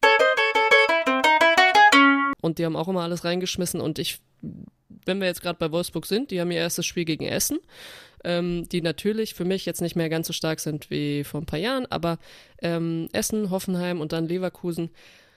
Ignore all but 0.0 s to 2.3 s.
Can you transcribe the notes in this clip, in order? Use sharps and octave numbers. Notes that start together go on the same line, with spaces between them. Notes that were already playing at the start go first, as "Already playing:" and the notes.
A4 C#5
C5 D#5
A4 C#5
A4 C#5
A4 C#5
E4
C4
D#4
E4
F#4
G#4
C#4